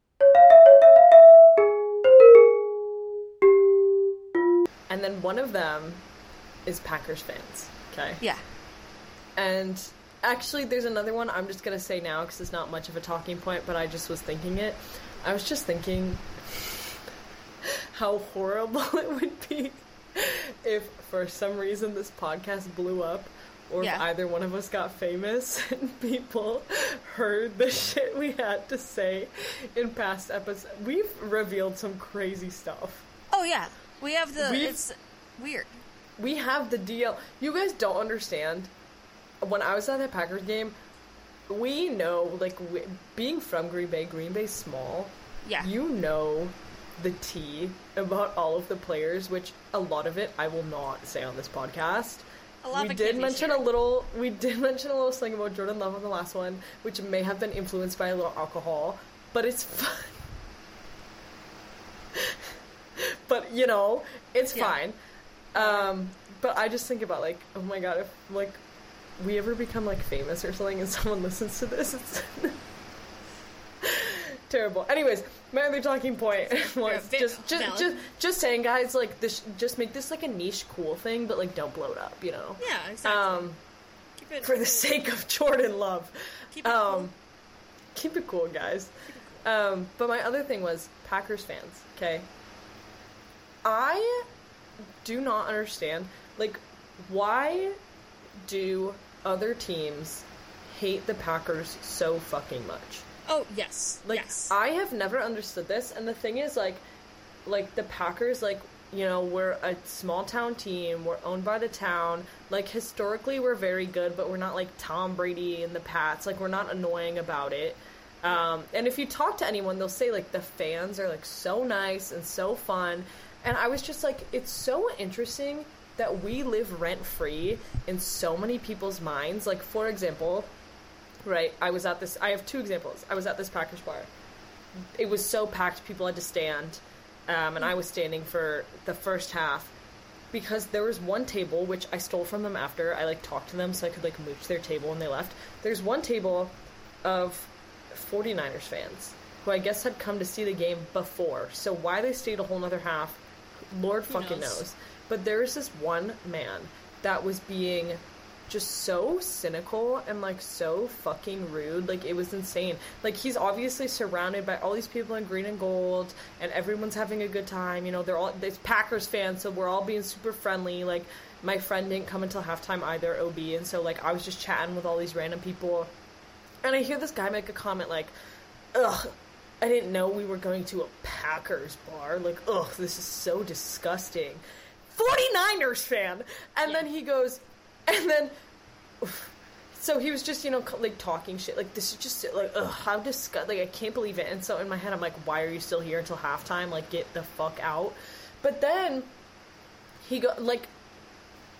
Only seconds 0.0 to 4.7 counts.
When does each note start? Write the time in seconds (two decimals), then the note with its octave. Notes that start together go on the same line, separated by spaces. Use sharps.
0.21 C#5
0.35 F5
0.50 E5
0.66 C#5
0.82 E5
0.96 F5
1.12 E5
1.58 G#4
2.04 C5
2.20 A#4
2.35 G#4
3.42 G4
4.35 F4